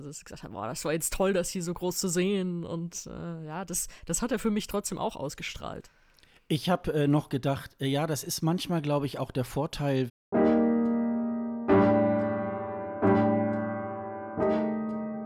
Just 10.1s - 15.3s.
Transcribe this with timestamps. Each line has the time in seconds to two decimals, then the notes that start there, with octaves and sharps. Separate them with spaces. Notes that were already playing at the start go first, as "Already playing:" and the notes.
10.32 G3 A#3 D#4 G4
11.68 A2 G3 D4 G4
13.02 A2 G3 D4 G4
14.37 D#3 A3 D#4 G4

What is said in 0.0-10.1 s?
Also dass gesagt hat, boah, das war jetzt toll, das hier so groß zu sehen. Und äh, ja, das, das hat er für mich trotzdem auch ausgestrahlt. Ich habe äh, noch gedacht, äh, ja, das ist manchmal, glaube ich, auch der Vorteil,